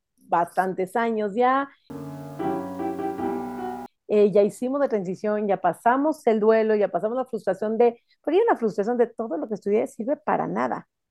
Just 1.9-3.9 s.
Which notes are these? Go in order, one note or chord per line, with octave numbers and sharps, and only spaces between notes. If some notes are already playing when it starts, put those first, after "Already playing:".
Already playing: F#2 D3 A#3 C#4
G2 F#3 C#4 E4 G4
E4 G4
E4 G4
B1 B2 G3 E4 G4
F#4